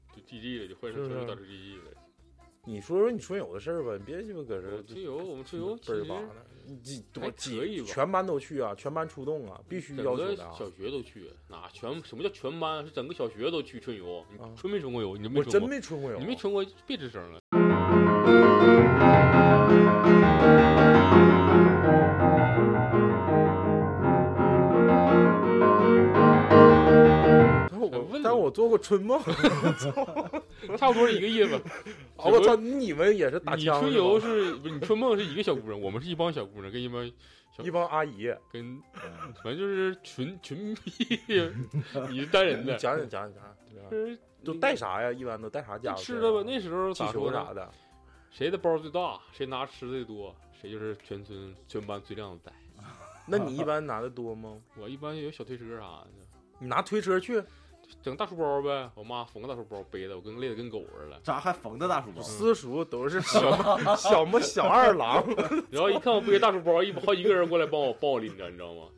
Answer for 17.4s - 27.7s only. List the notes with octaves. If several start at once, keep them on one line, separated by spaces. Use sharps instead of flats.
F3 G#3
F#2
F3 G#3
G#2
F#3 A#3 F4
G#2
F#3 A#3 F4
F1
F2 C#3
F1
F2 C#3
G#2
F3 G#3
G#2
F3 G#3
D#2
D#3 A#3 C#4
D#2
D#3 A#3 C#4
F#2
F3 G#3 C#4 F#4
F#2
F3 G#3 C#4 F#4
F#1
F2 D#3
F#1
F2 D#3
B1
A#2 G#3
B1
A#2 G#3
F#2
D#3 G#3
F#2
D#3 G#3
F#1
F2 C#3 F#3
F#1
F2 C#3 F#3
F2
F3 A#3 C#4
F2
F3 A#3 C#4
G#2
F#3 A#3
G#2
F#3 A#3
G#1
G#2 D#3 A#3
G#1
G#2 D#3 A#3
D#2
D#3 A#3
D#2
D#3 A#3
F1